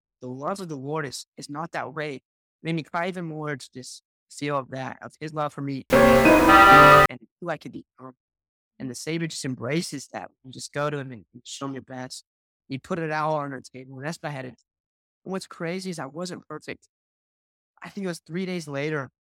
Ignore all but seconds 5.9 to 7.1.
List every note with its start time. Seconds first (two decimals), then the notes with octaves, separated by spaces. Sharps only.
5.93 C3 A#3 C5 C#5
6.25 D#4 E4 B4 D#7
6.48 G3 D#6
6.70 D3 C4